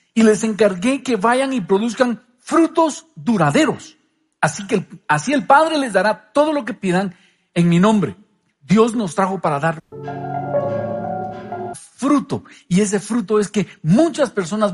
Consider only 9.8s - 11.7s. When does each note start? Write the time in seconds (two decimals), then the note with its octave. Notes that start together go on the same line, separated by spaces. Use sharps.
9.92 C#3 F#3 A4
10.08 F5
10.24 C#3 F#3 F#5
10.34 F5
10.46 D5
10.54 A2 F3 G#3 C#5
10.62 D5
10.79 F5
10.88 A2 F3 G#3 D5
11.04 F#5
11.20 B2 G#3
11.51 B2 G#3 F5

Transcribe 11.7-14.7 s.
fruto y ese fruto es que muchas personas